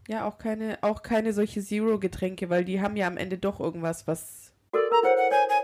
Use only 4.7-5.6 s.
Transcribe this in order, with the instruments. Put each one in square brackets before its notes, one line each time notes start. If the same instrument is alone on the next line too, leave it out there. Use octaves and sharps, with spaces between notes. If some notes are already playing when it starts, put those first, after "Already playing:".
[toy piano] F#4 A4 A#4 [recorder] D5
[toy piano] A#4 [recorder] A#5
[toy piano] E4 C5 C#5 [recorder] F#5
[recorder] F#5
[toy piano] C#5 [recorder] G#5
[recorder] G#5